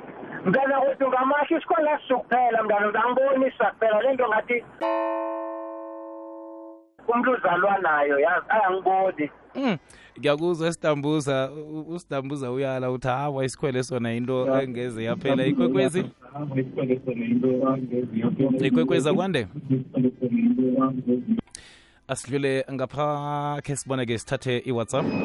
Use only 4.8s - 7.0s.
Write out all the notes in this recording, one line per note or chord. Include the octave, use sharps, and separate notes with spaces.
E4 C#5 E5 A5 A#5 C6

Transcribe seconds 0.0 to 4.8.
mntana kwethu ngamahla isikole asisukuphela mntana angibonisa kuphela le nto ngathi